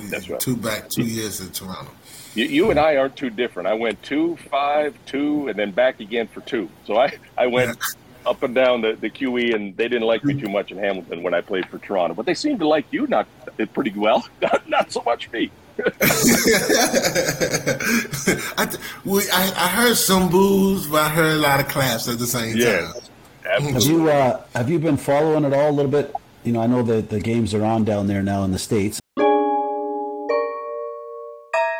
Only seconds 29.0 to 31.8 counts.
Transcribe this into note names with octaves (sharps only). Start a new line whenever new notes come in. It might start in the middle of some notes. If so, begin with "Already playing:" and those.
C#4 D4 G#4 D5 G#5
A#4 D5 C#6
E5 A#5 D6 G#6 A#6 D#7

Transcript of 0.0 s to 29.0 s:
That's right. Two back, two years in Toronto. You, you, and I aren't too different. I went two, five, two, and then back again for two. So I I went. Yeah up and down the, the QE, and they didn't like me too much in Hamilton when I played for Toronto. But they seemed to like you not pretty well, not, not so much me. I, we, I, I, heard some boos, but I heard a lot of claps at the same yeah, time. Have you uh, have you been following it all a little bit? You know, I know that the games are on down there now in the states.